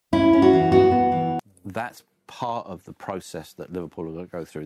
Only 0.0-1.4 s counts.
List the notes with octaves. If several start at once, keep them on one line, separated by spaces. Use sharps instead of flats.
C#4 E4
C#4
F#4
E3
B3 F#4
B3
E3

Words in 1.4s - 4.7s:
That's part of the process that Liverpool are going to go through.